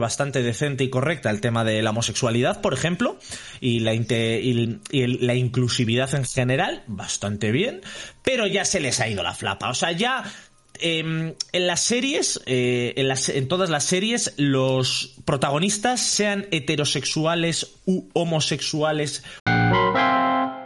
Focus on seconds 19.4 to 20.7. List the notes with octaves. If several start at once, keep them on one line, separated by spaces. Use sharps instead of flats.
A#1 F#5 G5 C7
F#3 A#4 B5 C6
C4 E5 F5 G5 G#5 C6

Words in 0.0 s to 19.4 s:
bastante decente y correcta el tema de la homosexualidad, por ejemplo, y la, la inclusividad en general, bastante bien, pero ya se les ha ido la flapa. O sea, ya eh, en las series, eh, en, las, en todas las series, los protagonistas, sean heterosexuales u homosexuales